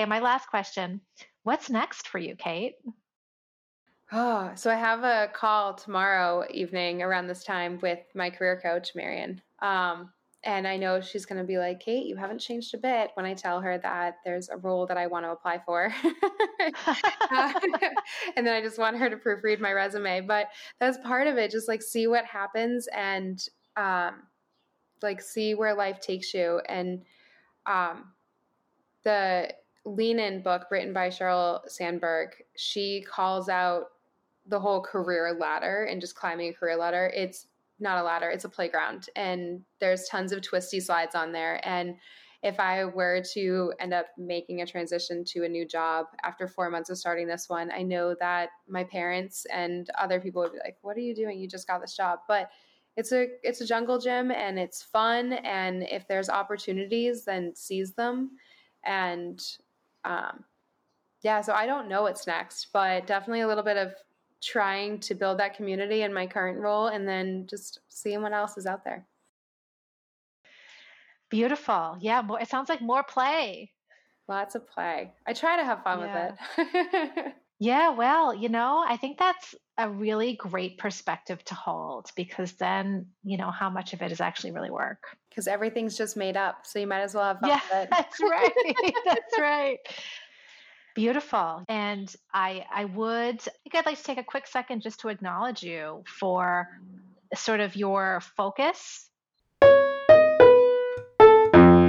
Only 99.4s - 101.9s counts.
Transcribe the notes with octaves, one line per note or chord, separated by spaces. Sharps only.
C#5
D#5
B4
A4
F2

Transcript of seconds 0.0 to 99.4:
my last question. What's next for you, Kate? Oh, so I have a call tomorrow evening around this time with my career coach, Marion. Um, and I know she's going to be like, Kate, you haven't changed a bit when I tell her that there's a role that I want to apply for. uh, and then I just want her to proofread my resume. But that's part of it. Just like see what happens and um, like see where life takes you and um, the lean in book written by sheryl sandberg she calls out the whole career ladder and just climbing a career ladder it's not a ladder, it's a playground. And there's tons of twisty slides on there. And if I were to end up making a transition to a new job after four months of starting this one, I know that my parents and other people would be like, What are you doing? You just got this job. But it's a it's a jungle gym and it's fun and if there's opportunities then seize them and um, yeah so i don't know what's next but definitely a little bit of trying to build that community in my current role and then just seeing what else is out there Beautiful. Yeah, more, it sounds like more play. Lots of play. I try to have fun yeah. with it. yeah, well, you know, I think that's a really great perspective to hold because then you know how much of it is actually really work. Because everything's just made up, so you might as well have fun yeah, with it. That's right. that's right. Beautiful. And I I would I think I'd like to take a quick second just to acknowledge you for sort of your focus